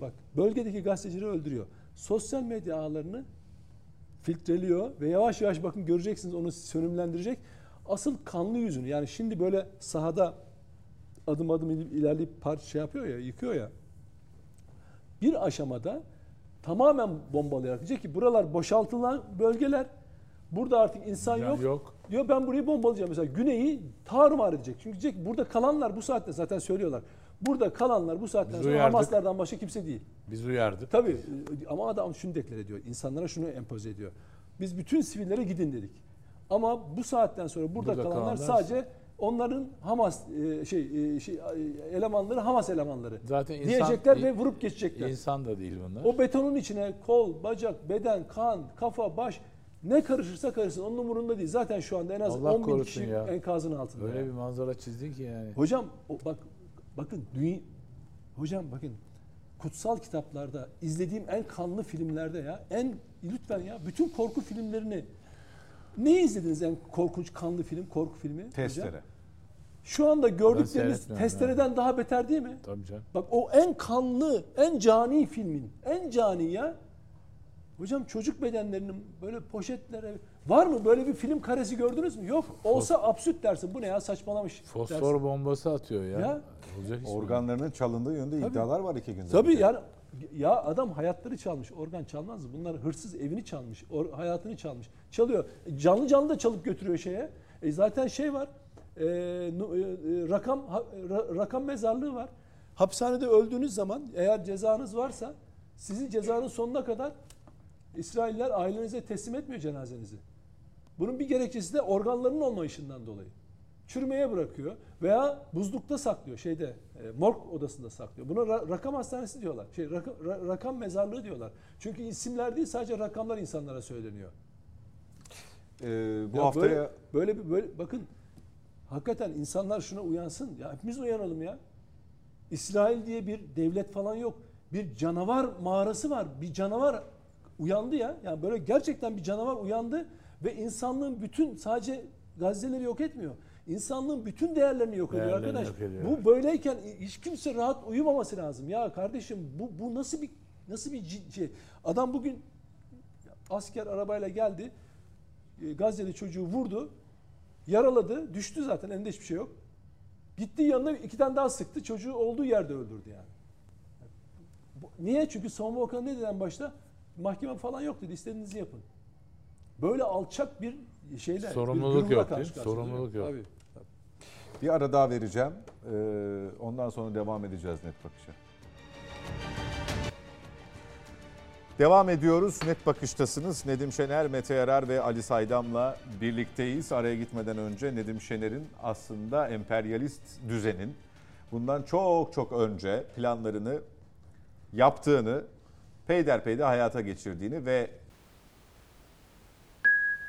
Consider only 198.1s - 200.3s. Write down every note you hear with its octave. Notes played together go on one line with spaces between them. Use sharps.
G#6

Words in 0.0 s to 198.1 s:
Bak bölgedeki gazetecileri öldürüyor. Sosyal medya ağlarını filtreliyor ve yavaş yavaş bakın göreceksiniz onu sönümlendirecek. Asıl kanlı yüzünü yani şimdi böyle sahada adım adım ilerleyip parça şey yapıyor ya yıkıyor ya bir aşamada tamamen bombalayarak diyecek ki buralar boşaltılan bölgeler Burada artık insan Can yok. yok. Diyor ben burayı bombalayacağım mesela. Güneyi tarumar edecek. Çünkü diyecek burada kalanlar bu saatte zaten söylüyorlar. Burada kalanlar bu saatten Biz sonra uyardık. Hamaslardan başka kimse değil. Biz uyardık. Tabii ama adam şunu deklar ediyor. İnsanlara şunu empoze ediyor. Biz bütün sivillere gidin dedik. Ama bu saatten sonra burada, Burada kalanlar, kalanlar- sadece onların Hamas e, şey, e, şey e, elemanları Hamas elemanları. Zaten insan- diyecekler ve vurup geçecekler. İnsan da değil bunlar. O betonun içine kol, bacak, beden, kan, kafa, baş ne karışırsa karışsın onun umurunda değil. Zaten şu anda en az Allah 10 bin kişi ya. enkazın altında. Öyle yani. bir manzara çizdin ki yani. Hocam o, bak bakın dünya hocam bakın kutsal kitaplarda izlediğim en kanlı filmlerde ya en lütfen ya bütün korku filmlerini ne izlediniz en korkunç kanlı film korku filmi? hocam? Testere. Şu anda gördükleriniz testereden daha beter değil mi? Tabii canım. Bak o en kanlı, en cani filmin, en cani ya. Hocam çocuk bedenlerinin böyle poşetlere var mı böyle bir film karesi gördünüz mü? Yok. Olsa absürt dersin. Bu ne ya saçmalamış. Fosfor dersin. bombası atıyor ya. Ya. Olacak iş mi? Organlarının çalındığı yönünde Tabii. iddialar var iki gündür. Tabii yani ya adam hayatları çalmış. Organ çalmaz mı? Bunlar hırsız evini çalmış. or- hayatını çalmış. Çalıyor. Canlı canlı da çalıp götürüyor şeye. E zaten şey var. e, e, e, rakam rakam mezarlığı var. Hapishanede öldüğünüz zaman eğer cezanız varsa sizin cezanın sonuna kadar İsrailler ailenize teslim etmiyor cenazenizi. Bunun bir gerekçesi de organların olmayışından dolayı. Çürümeye bırakıyor veya buzlukta saklıyor şeyde e, morg odasında saklıyor. Buna ra- rakam hastanesi diyorlar. Şey raka- ra- rakam mezarlığı diyorlar. Çünkü isimler değil sadece rakamlar insanlara söyleniyor. Ee, bu Ya haftaya böyle, böyle bir böyle bakın hakikaten insanlar şuna uyansın. Ya hepimiz uyanalım ya. İsrail diye bir devlet falan yok. Bir canavar mağarası var. Bir canavar uyandı ya. Yani böyle gerçekten bir canavar uyandı ve insanlığın bütün sadece Gazze'leri yok etmiyor. İnsanlığın bütün değerlerini yok ediyor Değerlerini arkadaş. yok ediyor. Bu böyleyken hiç kimse rahat uyumaması lazım. Ya kardeşim bu bu nasıl bir nasıl bir şey? Adam bugün asker arabayla geldi. E, Gazze'li çocuğu vurdu. Yaraladı. Düştü zaten. Elinde hiçbir şey yok. Gitti yanına iki tane daha sıktı. Çocuğu olduğu yerde öldürdü yani. Niye? Çünkü savunma bakanı ne dedi en başta? Mahkeme falan yok dedi. İstediğinizi yapın. Böyle alçak bir şeyle. bir Sorumluluk durumla yok karşı değil mi? Sorumluluk yok. Tabii. Bir ara daha vereceğim. Ee, ondan sonra devam edeceğiz net bakışa. Devam ediyoruz. Net bakıştasınız. Nedim Şener, Mete Yarar ve Ali Saydam'la birlikteyiz. Araya gitmeden önce Nedim Şener'in aslında emperyalist düzenin bundan çok çok önce planlarını yaptığını, peyderpeyde hayata geçirdiğini ve